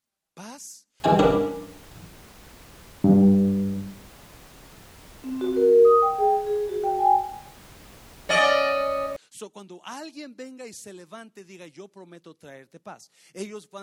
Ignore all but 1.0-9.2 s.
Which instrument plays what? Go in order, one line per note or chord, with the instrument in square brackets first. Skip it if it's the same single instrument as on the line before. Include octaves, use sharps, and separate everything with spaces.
[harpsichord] C2 B2 E3 G5 G#5
C#4 D4 E4 A#4 D#5 F#5
[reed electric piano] G2
[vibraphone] C4
F#4
A#4
D#6
G5
G#4
G#4
F#4
G5
G#5
[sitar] C#4 D5 D#5